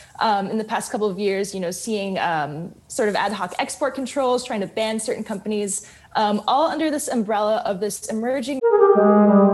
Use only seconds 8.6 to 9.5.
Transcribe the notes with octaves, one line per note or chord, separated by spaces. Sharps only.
A#4
G#4
G4
G#3
G3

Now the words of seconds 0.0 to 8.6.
um, in the past couple of years, you know, seeing um, sort of ad hoc export controls, trying to ban certain companies, um, all under this umbrella of this emerging